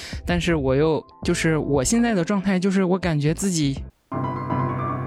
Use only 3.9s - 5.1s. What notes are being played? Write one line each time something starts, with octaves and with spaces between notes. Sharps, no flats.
G1 F2 C3 C6
B5
C6
G1 F2 C3 B5
C6
C#6
D6
C3 C#6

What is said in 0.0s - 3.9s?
但是我又就是我现在的状态就是我感觉自己。